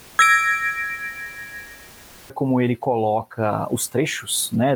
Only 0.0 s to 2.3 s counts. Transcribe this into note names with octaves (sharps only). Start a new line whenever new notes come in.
E6 G#6 A#6 D7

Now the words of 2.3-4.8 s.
como ele coloca os trechos, né,